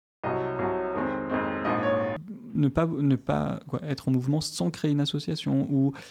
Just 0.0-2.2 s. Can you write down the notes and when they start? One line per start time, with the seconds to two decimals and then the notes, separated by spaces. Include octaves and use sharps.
0.24 C2 C3 F#3 D#5
0.59 C2 C3 F#3
0.94 F2 D#3 G#3 C4
1.30 F2 D#3 G#3 C4
1.65 A#1 G#2 F3 A#3 D#5
1.83 C#5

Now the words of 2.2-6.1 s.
ne pas, ne pas être en mouvement sans créer une association ou